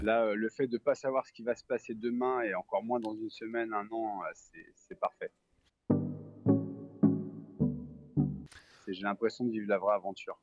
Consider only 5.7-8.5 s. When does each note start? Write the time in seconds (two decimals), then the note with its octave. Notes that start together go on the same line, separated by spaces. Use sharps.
5.90 G#2 D#3 G3 B3 D4
6.46 A2 E3 G#3 C#4 F#4
7.03 A2 E3 G#3 C#4 F#4
7.59 D2 D3 G3 B3
8.17 D2 D3 G3 B3